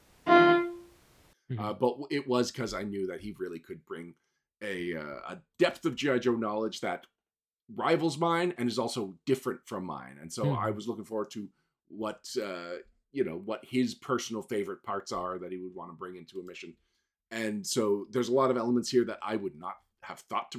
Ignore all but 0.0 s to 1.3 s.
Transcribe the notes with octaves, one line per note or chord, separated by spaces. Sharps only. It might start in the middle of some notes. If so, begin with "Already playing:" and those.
F4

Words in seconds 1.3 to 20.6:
mm-hmm. uh, but it was because I knew that he really could bring a uh, a depth of GI Joe knowledge that rivals mine and is also different from mine, and so mm-hmm. I was looking forward to what uh, you know what his personal favorite parts are that he would want to bring into a mission. And so there's a lot of elements here that I would not have thought to